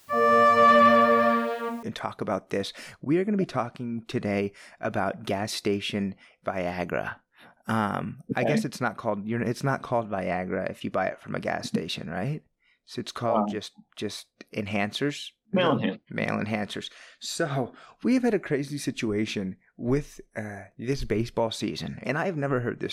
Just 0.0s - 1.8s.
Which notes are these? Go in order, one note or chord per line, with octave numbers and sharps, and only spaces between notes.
A#3 D5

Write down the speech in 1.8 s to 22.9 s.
and talk about this. We are going to be talking today about gas station Viagra. Um, okay. I guess it's not called, you're, it's not called Viagra if you buy it from a gas station, right? So it's called uh, just, just enhancers. Male enhancers. Male enhancers. So we've had a crazy situation with uh, this baseball season, and I've never heard this